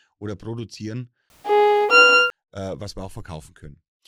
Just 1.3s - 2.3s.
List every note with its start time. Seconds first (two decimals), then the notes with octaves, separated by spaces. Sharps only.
1.47 G#4
1.91 B4 F6